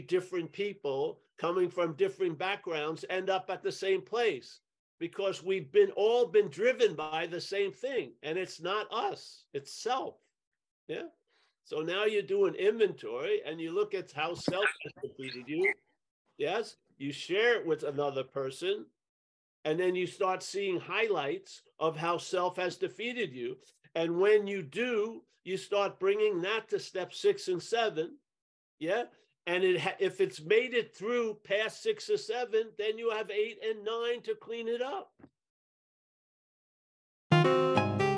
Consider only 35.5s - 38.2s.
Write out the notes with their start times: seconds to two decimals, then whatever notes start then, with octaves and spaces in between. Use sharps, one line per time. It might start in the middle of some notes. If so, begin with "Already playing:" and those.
37.32 D#3 F4
37.44 C4 F#4
37.75 C2 G#2 G#5
37.99 C#2 G4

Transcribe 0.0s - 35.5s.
different people coming from different backgrounds end up at the same place because we've been all been driven by the same thing and it's not us it's self yeah so now you do an inventory and you look at how self has defeated you yes you share it with another person and then you start seeing highlights of how self has defeated you. And when you do, you start bringing that to step six and seven. Yeah. And it ha- if it's made it through past six or seven, then you have eight and nine to clean it up.